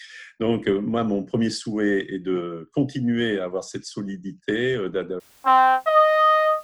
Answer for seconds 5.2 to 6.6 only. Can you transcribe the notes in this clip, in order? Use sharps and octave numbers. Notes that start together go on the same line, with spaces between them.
C4
D#5